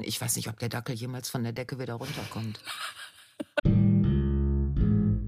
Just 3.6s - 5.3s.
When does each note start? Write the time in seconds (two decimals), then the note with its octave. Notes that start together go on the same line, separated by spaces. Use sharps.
3.65 A2 D#3 G3
4.04 C#2
4.76 A1 G#2